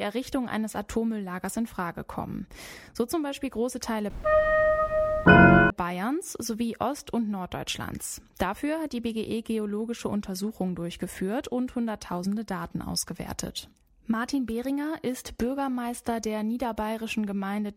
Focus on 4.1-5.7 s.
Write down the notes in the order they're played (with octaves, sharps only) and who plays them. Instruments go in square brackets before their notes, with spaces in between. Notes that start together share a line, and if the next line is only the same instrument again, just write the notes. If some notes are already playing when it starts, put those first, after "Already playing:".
[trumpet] D#5
D#5
[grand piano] F#1 F#6 D#7 [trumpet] F4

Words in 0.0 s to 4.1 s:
Errichtung eines Atommülllagers in Frage kommen. So zum Beispiel große Teile